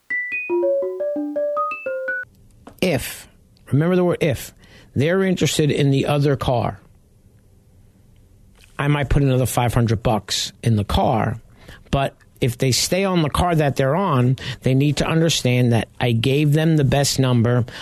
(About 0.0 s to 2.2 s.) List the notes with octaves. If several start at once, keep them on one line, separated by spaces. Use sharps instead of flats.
B6
D#7
F4
C#5
F#4
D5
D4
D5
D#6
E7
C5
F#6